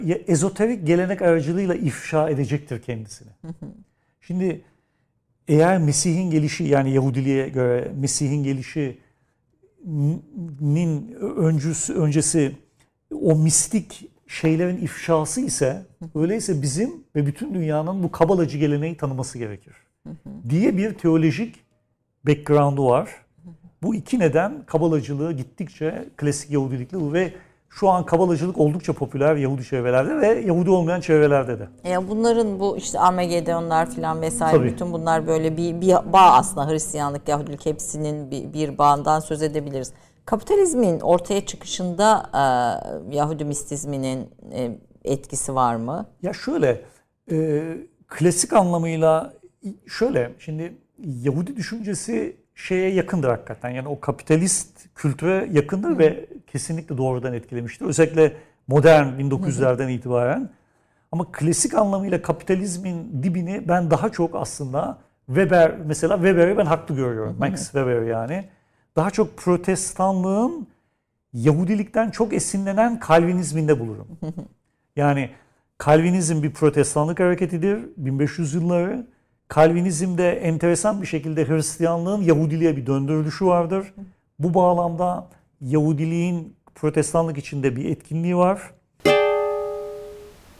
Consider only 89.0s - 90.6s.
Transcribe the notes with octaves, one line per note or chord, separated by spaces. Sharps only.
G#4 D5 G5 A5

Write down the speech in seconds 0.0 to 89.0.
ezoterik gelenek aracılığıyla ifşa edecektir kendisini. Şimdi eğer Mesih'in gelişi yani Yahudiliğe göre Mesih'in gelişi nin öncüsü, öncesi o mistik şeylerin ifşası ise öyleyse bizim ve bütün dünyanın bu kabalacı geleneği tanıması gerekir. diye bir teolojik background'u var. Bu iki neden kabalacılığı gittikçe klasik Yahudilikle ve şu an kabalacılık oldukça popüler Yahudi çevrelerde ve Yahudi olmayan çevrelerde de. E bunların bu işte Armageddonlar filan vesaire Tabii. bütün bunlar böyle bir, bir bağ aslında Hristiyanlık, Yahudilik hepsinin bir, bir bağından söz edebiliriz. Kapitalizmin ortaya çıkışında e, Yahudi mistizminin e, etkisi var mı? Ya şöyle, e, klasik anlamıyla şöyle, şimdi Yahudi düşüncesi şeye yakındır hakikaten. Yani o kapitalist kültüre yakındır Hı. ve kesinlikle doğrudan etkilemiştir. Özellikle modern 1900'lerden itibaren. Ama klasik anlamıyla kapitalizmin dibini ben daha çok aslında Weber mesela Weber'i ben haklı görüyorum. Max Weber yani. Daha çok protestanlığın Yahudilikten çok esinlenen Kalvinizminde bulurum. Yani Kalvinizm bir protestanlık hareketidir 1500 yılları. Kalvinizmde enteresan bir şekilde Hristiyanlığın Yahudiliğe bir döndürülüşü vardır. Bu bağlamda Yahudiliğin protestanlık içinde bir etkinliği var.